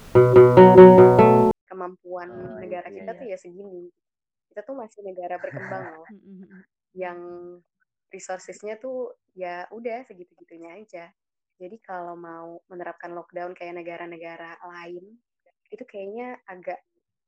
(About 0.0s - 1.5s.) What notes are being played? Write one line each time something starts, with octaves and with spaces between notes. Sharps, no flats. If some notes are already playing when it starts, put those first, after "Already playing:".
B2
B2
F#3
F#3
B2
A3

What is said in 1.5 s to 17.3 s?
Kemampuan Oh, negara iya, kita iya. tuh ya segini. Kita tuh masih negara berkembang loh. Mm-mm. yang resourcesnya tuh ya udah segitu-gitunya aja. Jadi kalau mau menerapkan lockdown kayak negara-negara lain, itu kayaknya agak